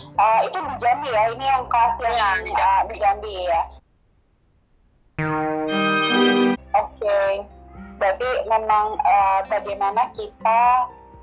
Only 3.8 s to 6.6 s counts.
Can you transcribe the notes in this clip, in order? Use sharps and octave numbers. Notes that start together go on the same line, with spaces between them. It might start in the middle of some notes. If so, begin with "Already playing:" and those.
D#3
G3 D#6 G6
B3 G4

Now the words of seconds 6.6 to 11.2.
Oke, okay. berarti memang uh, bagaimana kita